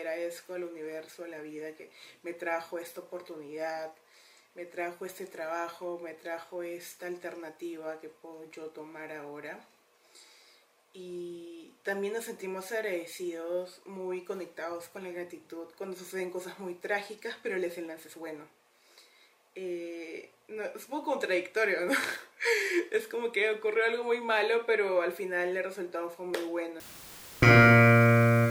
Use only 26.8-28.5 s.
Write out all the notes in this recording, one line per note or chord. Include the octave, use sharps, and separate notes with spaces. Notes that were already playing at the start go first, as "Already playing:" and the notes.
A#2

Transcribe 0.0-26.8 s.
agradezco al universo, a la vida que me trajo esta oportunidad, me trajo este trabajo, me trajo esta alternativa que puedo yo tomar ahora. Y también nos sentimos agradecidos, muy conectados con la gratitud cuando suceden cosas muy trágicas, pero el desenlace es bueno. Eh, es un poco contradictorio, ¿no? es como que ocurrió algo muy malo, pero al final el resultado fue muy bueno,